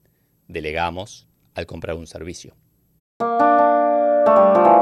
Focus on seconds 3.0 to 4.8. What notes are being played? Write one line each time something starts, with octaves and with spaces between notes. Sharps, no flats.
A#3
D4
D4
A3
G3
F3
E3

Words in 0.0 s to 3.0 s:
Delegamos al comprar un servicio.